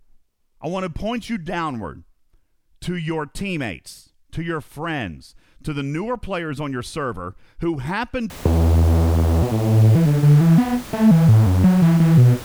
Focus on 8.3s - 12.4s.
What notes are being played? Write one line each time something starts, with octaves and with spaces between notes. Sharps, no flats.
E2
B2
A2
E3
D3
D3
E3
B3
A3
E3
A2
F#2
F#3
E3
E3
B2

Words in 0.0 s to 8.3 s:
I want to point you downward to your teammates, to your friends, to the newer players on your server who happen